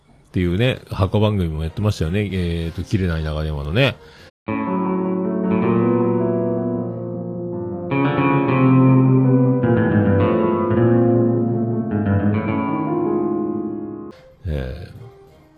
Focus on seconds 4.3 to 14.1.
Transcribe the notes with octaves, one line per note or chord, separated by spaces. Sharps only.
A2 C#4
F#3
F#3
F#3
A3
F#3
A2
A#2 F#3
B3
F#3
E4
B3
B3
F3
F3
F3
F3
G2
F3
C#3 C#4
D3
F3
C#3
A2
C3 F3
F3
G#3
G3
B3
G3
A#2 E3
A2
E3
G#2
G2 B3
A2 F3
G#3
F3
A2
A#2 C4
C4
G#3
C#3
A3
A3
G#2 C#3
G2
E3
G#2
A2 C#3
A2 C#4
D#3
F4
G#3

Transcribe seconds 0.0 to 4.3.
っていうね、箱番組もやってましたよね。えーと、切れない長山のね。